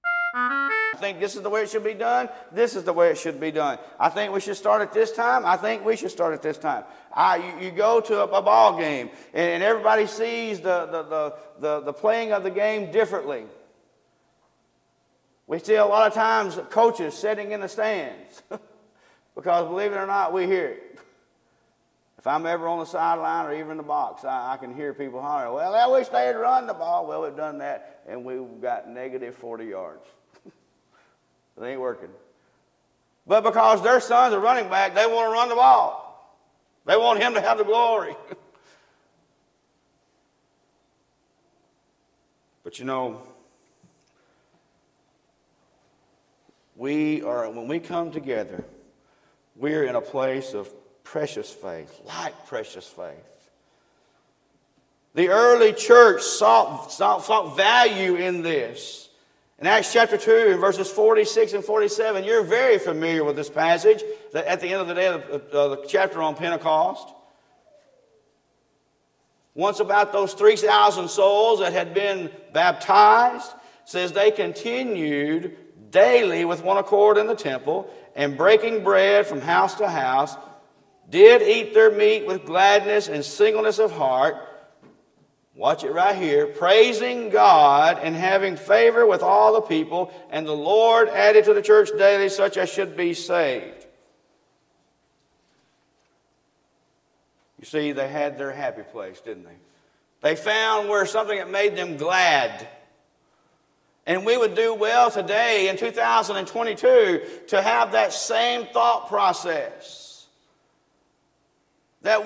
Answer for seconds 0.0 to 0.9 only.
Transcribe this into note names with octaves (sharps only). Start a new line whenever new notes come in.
F5
B3
C#4
A4